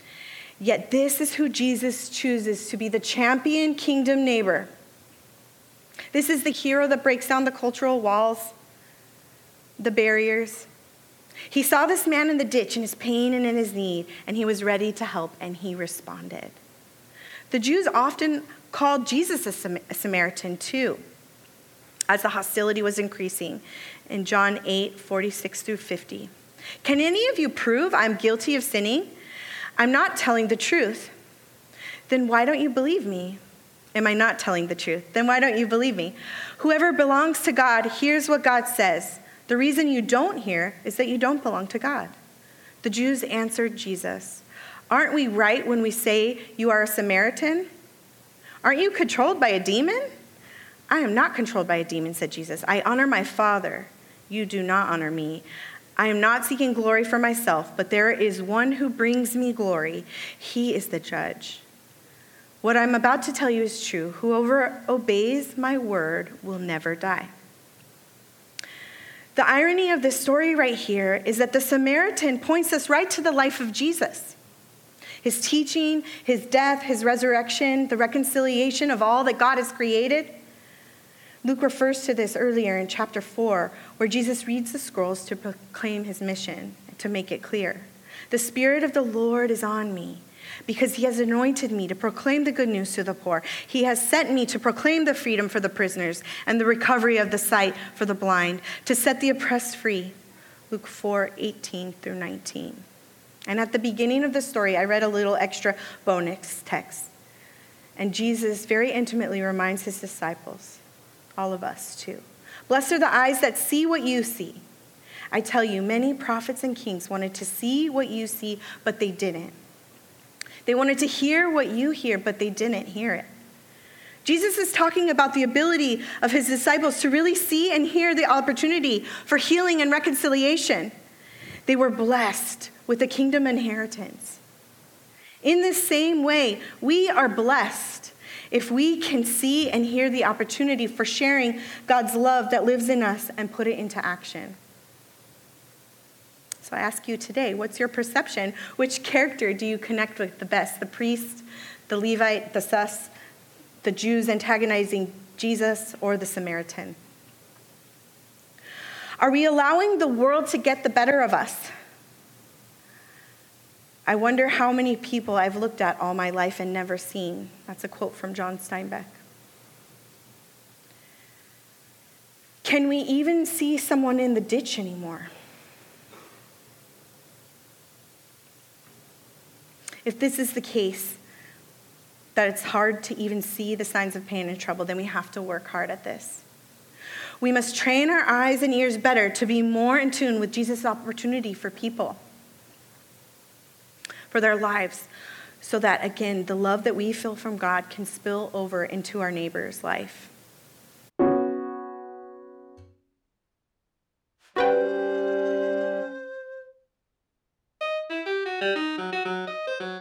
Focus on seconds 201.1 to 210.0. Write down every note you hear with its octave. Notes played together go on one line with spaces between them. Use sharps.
B3 C#4 F#4
G3 C#4 F#4 B4 C5 G5
D#5
E4
G4
F#4
G3
D#4
F#3
F#4
F#3
D#5
C5
F#3